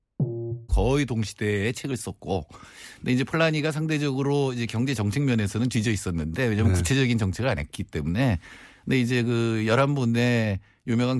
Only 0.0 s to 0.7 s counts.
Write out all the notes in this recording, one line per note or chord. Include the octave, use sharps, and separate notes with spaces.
A#2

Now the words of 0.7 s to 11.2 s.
거의 동시대에 책을 썼고. 근데 이제 폴라니가 상대적으로 이제 경제 정책 면에서는 뒤져 있었는데 왜냐하면 네. 구체적인 정책을 안 했기 때문에. 근데 이제 그 11분의 유명한